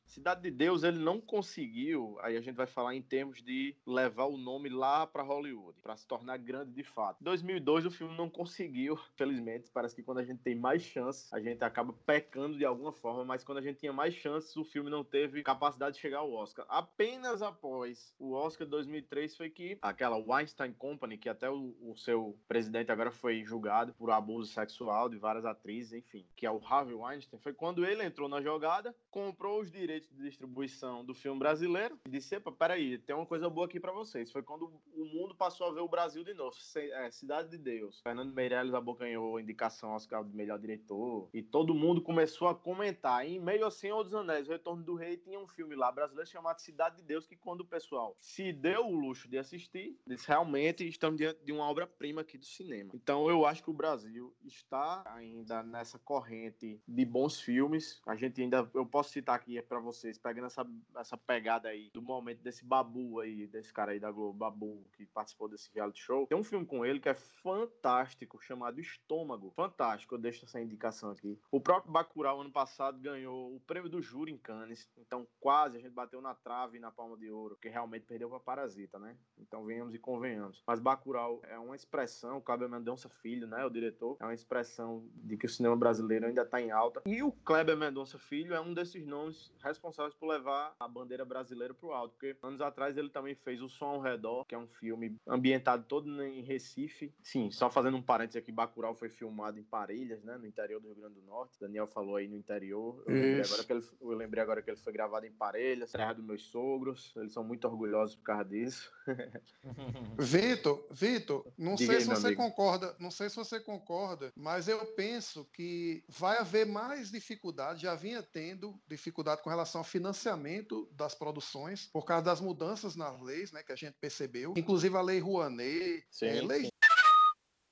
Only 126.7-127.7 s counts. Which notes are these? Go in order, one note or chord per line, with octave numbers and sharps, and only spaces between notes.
A6
E6
F#6
D#6